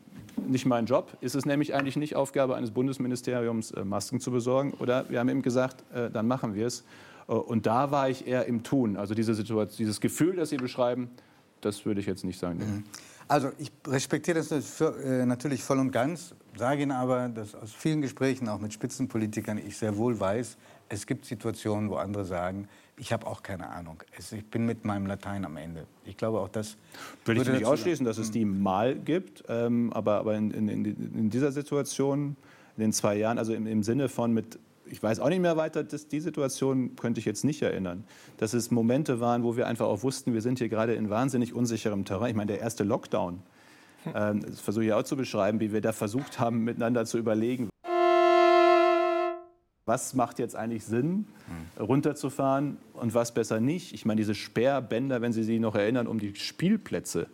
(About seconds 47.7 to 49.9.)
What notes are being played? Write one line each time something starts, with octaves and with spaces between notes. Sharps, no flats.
F4 E5